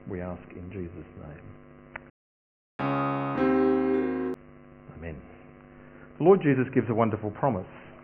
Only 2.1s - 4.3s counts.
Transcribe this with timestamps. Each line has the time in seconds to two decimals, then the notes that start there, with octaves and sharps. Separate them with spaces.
2.79 C#2 C#4 D#6
3.35 D#2 C4 D#4 G4
3.94 F#4 A#4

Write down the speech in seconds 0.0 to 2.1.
We ask in Jesus' name.